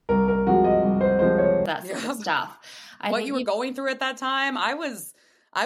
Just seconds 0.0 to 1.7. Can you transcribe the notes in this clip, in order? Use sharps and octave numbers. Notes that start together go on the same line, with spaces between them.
C2 A#4
A#4
C3 F3 G#3 F#4
D#5
C2
C5
C3 F3 G#3 C5
C#5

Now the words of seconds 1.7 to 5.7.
that sort yeah. of stuff. I what you were you- going through at that time, I was I